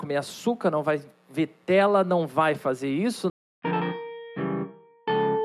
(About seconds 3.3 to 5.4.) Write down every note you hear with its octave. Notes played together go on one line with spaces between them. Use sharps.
F2 D3 F3 A#4
A4
A#4
F#2 C#3 E3 G3
C#2 C#3 F3 A4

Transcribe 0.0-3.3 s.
comer açúcar, não vai ver tela, não vai fazer isso,